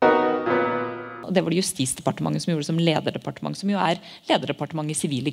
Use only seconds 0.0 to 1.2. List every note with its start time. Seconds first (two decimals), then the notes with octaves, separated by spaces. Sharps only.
0.02 B3 D#4 F#4 A#4
0.46 A#2 B3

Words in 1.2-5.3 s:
og Det var det Justisdepartementet som gjorde som lederdepartement, som jo er lederdepartement i sivile